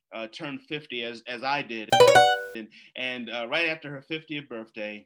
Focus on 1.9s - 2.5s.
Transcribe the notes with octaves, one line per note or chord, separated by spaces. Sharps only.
G5
B4
C#5
F#5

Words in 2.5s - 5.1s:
And, and uh, right after her 50th birthday,